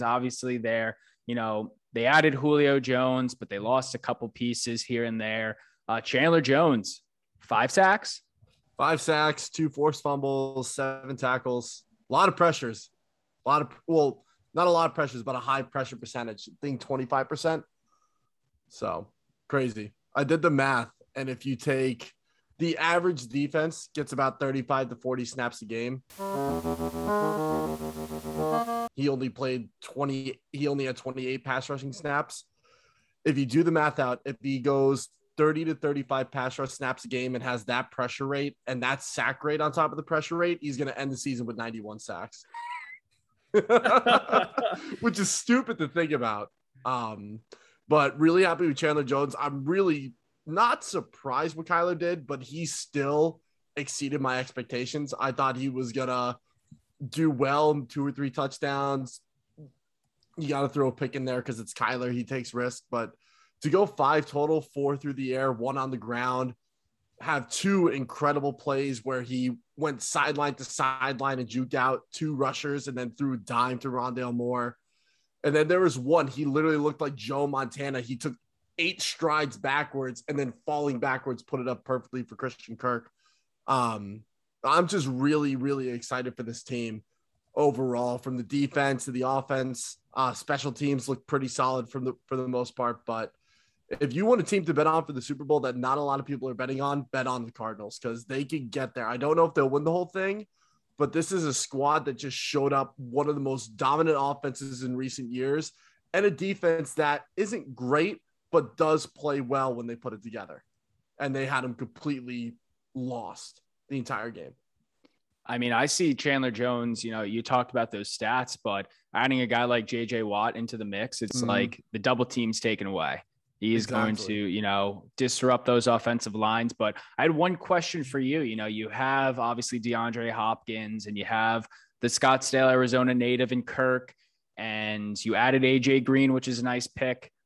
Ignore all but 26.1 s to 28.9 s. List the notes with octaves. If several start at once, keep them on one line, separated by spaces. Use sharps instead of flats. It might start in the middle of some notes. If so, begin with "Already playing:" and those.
G3
C#3
E2
E2
E2
E2
G#3
D#3
D#3
D#2
D#2
D#2
D#2
D#2
D#2
D#3
A#3
A#3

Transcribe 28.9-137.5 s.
He only played 20, he only had 28 pass rushing snaps if you do the math out, if he goes 30 to 35 pass rush snaps a game and has that pressure rate and that sack rate on top of the pressure rate, he's going to end the season with 91 sacks, which is stupid to think about. Um, but really happy with Chandler Jones. I'm really not surprised what Kyler did, but he still exceeded my expectations. I thought he was going to do well, two or three touchdowns, you got to throw a pick in there because it's Kyler. He takes risk, but to go five total, four through the air, one on the ground, have two incredible plays where he went sideline to sideline and juked out two rushers and then threw a dime to Rondale Moore. And then there was one, he literally looked like Joe Montana. He took eight strides backwards and then falling backwards, put it up perfectly for Christian Kirk. Um, I'm just really, really excited for this team overall from the defense to the offense. Uh, special teams look pretty solid from the for the most part, but If you want a team to bet on for the Super Bowl that not a lot of people are betting on, bet on the Cardinals because they can get there. I don't know if they'll win the whole thing, but this is a squad that just showed up one of the most dominant offenses in recent years and a defense that isn't great, but does play well when they put it together. And they had them completely lost the entire game. I mean, I see Chandler Jones, you know, you talked about those stats, but adding a guy like JJ Watt into the mix, it's mm-hmm. like the double team's taken away. He's exactly. going to, you know, disrupt those offensive lines. But I had one question for you. You know, you have obviously DeAndre Hopkins and you have the Scottsdale, Arizona native in Kirk, and you added AJ Green, which is a nice pick.